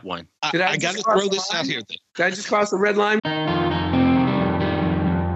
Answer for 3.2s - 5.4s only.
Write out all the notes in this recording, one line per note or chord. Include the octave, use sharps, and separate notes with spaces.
D#3 D#4
F2 F4
F2 D#4
C3 C4
D#3
G3
F2
D#3 G3
F2
F2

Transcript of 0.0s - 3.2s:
one. Did I, just cross the line? Out here. Then. Did I just cross the red line